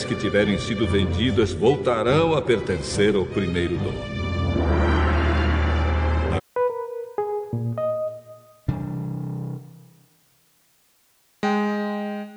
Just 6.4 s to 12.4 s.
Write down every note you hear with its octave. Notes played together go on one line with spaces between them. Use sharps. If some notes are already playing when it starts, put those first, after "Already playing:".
B4
A#4
G#4
A#2
D#5
C3 E3 G3 D4
G#3 G5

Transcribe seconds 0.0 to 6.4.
que tiverem sido vendidas voltarão a pertencer ao primeiro dono. Na